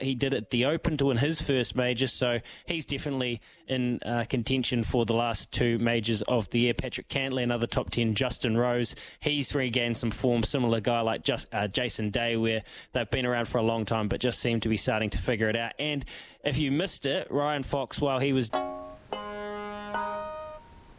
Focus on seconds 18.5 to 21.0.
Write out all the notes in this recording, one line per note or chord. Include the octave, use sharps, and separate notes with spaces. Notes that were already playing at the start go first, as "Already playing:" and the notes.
C#4 F#4 D#5 C#6
G#3 C5 F#7
D#5 A#5 B5 F#6